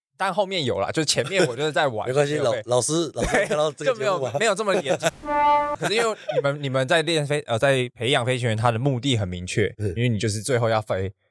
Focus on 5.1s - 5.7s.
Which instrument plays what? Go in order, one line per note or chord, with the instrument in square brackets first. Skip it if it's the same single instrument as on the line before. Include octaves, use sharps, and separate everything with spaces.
[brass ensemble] D4